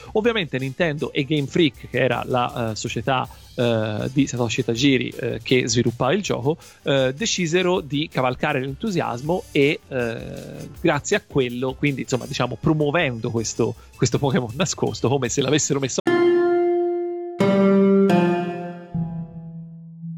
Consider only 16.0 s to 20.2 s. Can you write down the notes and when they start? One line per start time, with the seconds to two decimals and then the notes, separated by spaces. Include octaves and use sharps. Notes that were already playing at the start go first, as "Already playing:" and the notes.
16.07 F4
17.40 G3
18.09 F3
18.94 E3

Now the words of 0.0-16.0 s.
Ovviamente Nintendo e Game Freak che era la eh, società eh, di Satoshi Tajiri che sviluppava il gioco decisero di cavalcare l'entusiasmo e grazie a quello quindi insomma diciamo promuovendo questo, questo Pokémon nascosto come se l'avessero messo